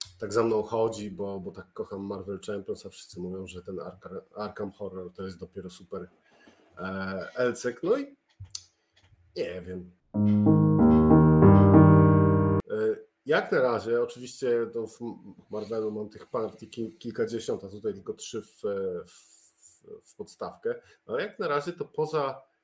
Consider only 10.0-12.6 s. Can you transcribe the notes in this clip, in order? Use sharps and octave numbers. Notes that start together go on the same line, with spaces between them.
G#2
D#3
D#2
D#3
G2
D#3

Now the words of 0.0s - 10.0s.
tak za mną chodzi, bo, bo tak kocham Marvel Champions, a wszyscy mówią, że ten Arkham Horror to jest dopiero super e, Elcek. No i nie wiem.